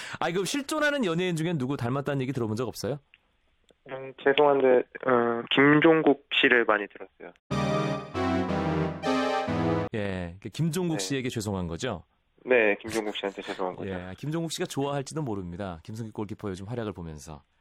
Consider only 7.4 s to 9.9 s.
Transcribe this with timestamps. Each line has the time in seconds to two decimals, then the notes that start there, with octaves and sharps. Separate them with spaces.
7.50 D#2 C#3 G3 D#5 D6
8.14 F#2 C4 E4 F#4
8.48 F2 D#3 E3 G3
9.02 C4 G#4 A4 D5 D#5 G5
9.47 E2 G#2 E3 B3